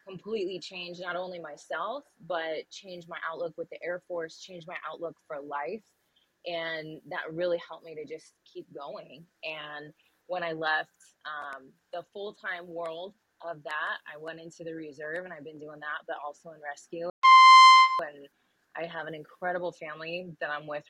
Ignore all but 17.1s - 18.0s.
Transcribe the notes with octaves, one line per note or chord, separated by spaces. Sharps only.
C6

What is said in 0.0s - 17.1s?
completely change not only myself, but change my outlook with the Air Force, change my outlook for life. And that really helped me to just keep going. And when I left um, the full time world of that, I went into the reserve and I've been doing that, but also in rescue.